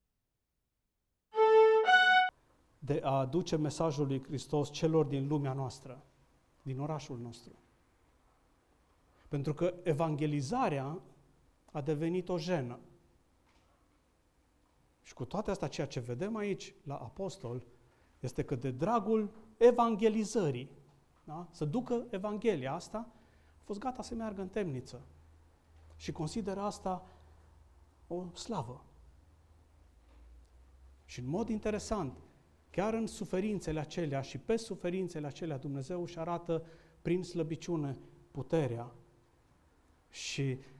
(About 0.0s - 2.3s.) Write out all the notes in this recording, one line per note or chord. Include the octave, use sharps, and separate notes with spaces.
A4
F#5